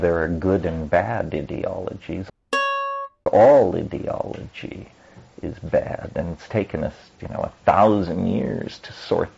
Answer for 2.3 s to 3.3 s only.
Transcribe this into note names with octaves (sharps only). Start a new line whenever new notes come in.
C#5